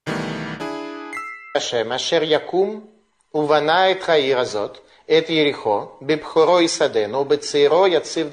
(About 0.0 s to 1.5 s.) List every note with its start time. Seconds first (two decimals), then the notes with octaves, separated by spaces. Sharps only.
0.06 B1 D#3 E3 G3 A3 B3
0.60 D4 E4 G#4
1.13 E6 B6 C7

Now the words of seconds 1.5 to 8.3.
Ашем, Ашер Якум, Увана Этхаир Азот, Эт Ерихо, Бибхоро Исадену, Бецейро Яцив